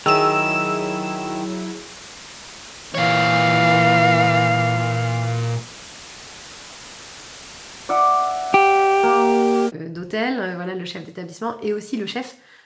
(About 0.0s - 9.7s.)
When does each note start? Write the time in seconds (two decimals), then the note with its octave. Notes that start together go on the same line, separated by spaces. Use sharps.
0.06 D#3 F#3 E4 G#4 E6 E7
2.95 A#2 E3 C#5 F5
7.89 D5 E5 F#5
8.54 G4
9.03 A#3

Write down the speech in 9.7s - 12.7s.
d'hôtel, voilà le chef d'établissement et aussi le chef